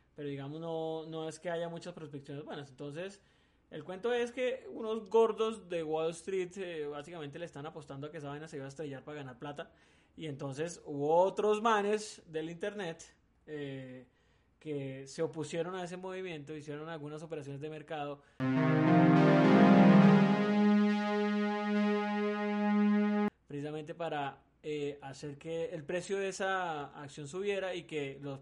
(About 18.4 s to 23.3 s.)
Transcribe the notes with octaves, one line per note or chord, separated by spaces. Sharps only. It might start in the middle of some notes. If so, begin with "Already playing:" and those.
Already playing: C3
D#3
F3
G3
G#3
G#3
G#3
G#3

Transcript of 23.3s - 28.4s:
precisamente para eh, hacer que el precio de esa acción subiera y que